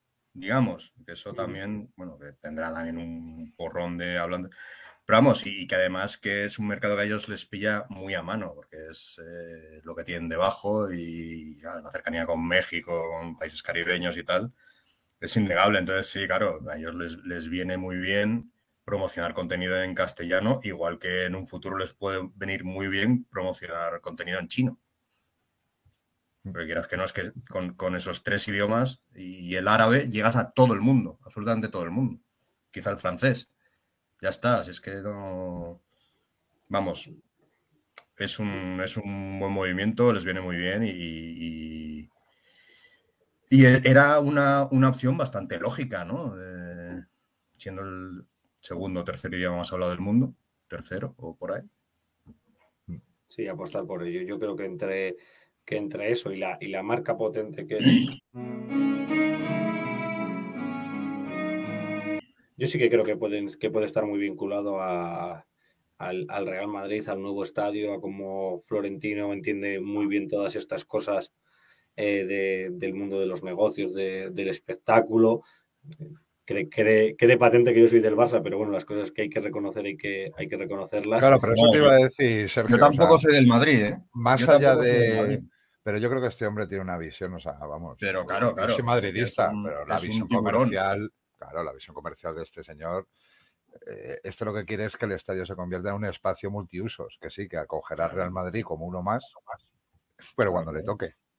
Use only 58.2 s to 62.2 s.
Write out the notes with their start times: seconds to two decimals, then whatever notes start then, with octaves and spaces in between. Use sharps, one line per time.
58.35 B2 A3
58.71 D#3 A3 C#4
59.08 D#3 A3 D#4
59.45 C#3 F#3 A3 E4
59.81 B2 G#3 B3
60.18 C#3 F#3 A3
60.54 A2 E3 B3 C#4
60.91 D#3 G#3 B3
61.27 D#3 F#3 A3 D#4
61.63 A2 E3 G#3 B3 D#4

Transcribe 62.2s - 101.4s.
yo sí que creo que, pueden, que puede estar muy vinculado a, al, al Real Madrid, al nuevo estadio, a cómo Florentino entiende muy bien todas estas cosas eh, de, del mundo de los negocios, de, del espectáculo. Que, que, que de patente que yo soy del Barça, pero bueno, las cosas que hay que reconocer hay que, hay que reconocerlas. Claro, pero eso No, te iba a decir, Sergio. Yo tampoco o sea, soy del Madrid, ¿eh? más Yo allá tampoco soy del de. Pero yo creo que este hombre tiene una visión, o sea, vamos. Pero claro, claro, soy madridista, es un- pero la visión comercial, claro, la visión comercial de este señor. eh, esto lo que quiere es que el estadio se convierta en un espacio multiusos, que sí, que acogerá al Real Madrid como uno más, pero cuando le toque.